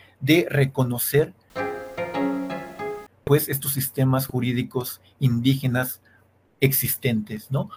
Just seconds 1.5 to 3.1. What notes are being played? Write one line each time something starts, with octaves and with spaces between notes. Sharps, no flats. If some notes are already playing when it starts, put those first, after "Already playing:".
C4 F4 G4 G#4
F3 F4 A#4
F#3 C#4 G#4 E5 A#5
F4 E5 G#5
G#4